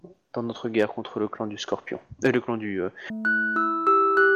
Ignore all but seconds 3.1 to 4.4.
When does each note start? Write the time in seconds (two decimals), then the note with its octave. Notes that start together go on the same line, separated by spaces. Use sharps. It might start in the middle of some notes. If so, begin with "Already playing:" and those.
Already playing: A3
3.25 E4 F#6
3.56 E4 E6
3.87 G4 E6
4.17 G4 F#6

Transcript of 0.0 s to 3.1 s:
dans notre guerre contre le clan du Scorpion, euh, le clan du, euh,